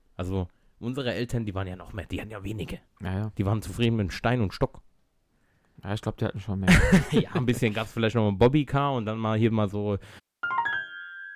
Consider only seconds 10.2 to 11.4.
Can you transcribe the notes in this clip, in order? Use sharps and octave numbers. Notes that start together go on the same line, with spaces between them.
F6
C6
A#5
G#6
G6